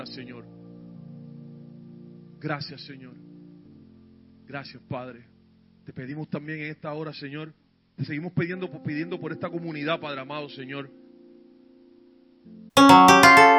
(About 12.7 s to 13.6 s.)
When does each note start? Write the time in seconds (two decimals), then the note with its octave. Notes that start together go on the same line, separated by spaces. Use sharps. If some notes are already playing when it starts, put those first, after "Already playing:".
12.77 C#4
12.89 F#3
13.08 G4
13.23 F4
13.37 A4